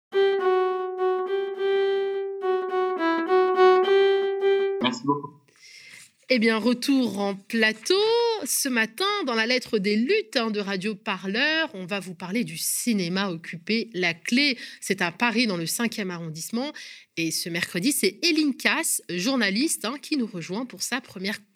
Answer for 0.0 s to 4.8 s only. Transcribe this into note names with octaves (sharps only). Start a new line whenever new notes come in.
G4
F#4
F#4
G4
G4
F#4
F#4
E4
F#4
F#4
G4
G4